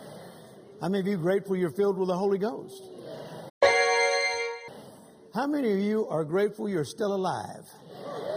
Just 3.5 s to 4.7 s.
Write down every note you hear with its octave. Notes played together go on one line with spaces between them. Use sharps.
A#4 C#5 F#5 C7